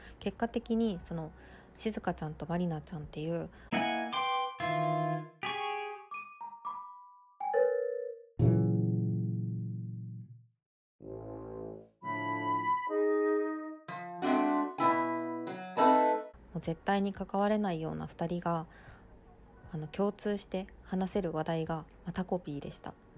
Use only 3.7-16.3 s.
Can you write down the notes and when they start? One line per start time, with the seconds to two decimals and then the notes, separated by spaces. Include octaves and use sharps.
3.73 A#3 E4 D#5 F#5 G#5
4.13 B4 G5 C6 D6
4.60 D#3 E3 E4 F4
5.43 G4 G#4 C#6
6.11 D6 D#7
6.41 A#5
6.65 B5 D6
7.40 G5 G#5
7.53 A#4 B4 C#5 A6
8.39 A#2 C#3 E3 F#3
11.01 A1
12.03 A2 D3 F3 B5
12.89 D#4 G#4
13.88 F3
14.22 G#3 A3 C4 D4 F#4
14.78 B2 B3 E4 G#5
15.47 F#3
15.77 A3 C4 D#4 B4 D#5 A5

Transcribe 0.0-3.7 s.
結果的にその静香ちゃんとマリナちゃんっていうも